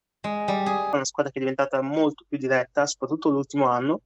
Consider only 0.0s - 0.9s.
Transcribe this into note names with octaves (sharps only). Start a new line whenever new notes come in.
G#3
G3
G#4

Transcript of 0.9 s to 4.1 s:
una squadra che è diventata molto più diretta, soprattutto l'ultimo anno.